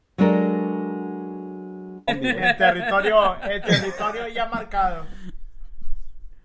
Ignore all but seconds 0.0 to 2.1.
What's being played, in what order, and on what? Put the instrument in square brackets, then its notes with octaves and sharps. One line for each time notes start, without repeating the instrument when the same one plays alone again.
[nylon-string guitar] F#3 G#3 D4 A4 A#4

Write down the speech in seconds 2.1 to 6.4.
el territorio, el territorio ya marcado.